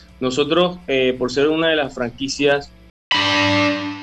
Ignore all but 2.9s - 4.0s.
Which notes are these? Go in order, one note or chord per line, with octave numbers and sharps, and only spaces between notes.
D4 B5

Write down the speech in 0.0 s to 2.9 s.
Nosotros, por ser una de las franquicias